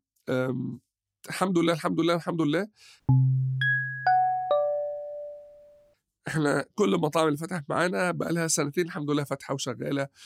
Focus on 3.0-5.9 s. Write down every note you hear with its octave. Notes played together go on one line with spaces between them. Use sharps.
C3
G#6
F#5
D5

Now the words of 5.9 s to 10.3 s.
إحنا كل المطاعم اللي فتحت معانا بقى لها سنتين الحمد لله فاتحة وشغالة